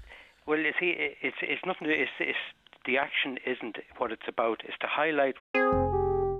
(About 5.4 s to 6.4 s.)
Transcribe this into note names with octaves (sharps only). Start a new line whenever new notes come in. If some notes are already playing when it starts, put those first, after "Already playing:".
C4 G#4
F1
G4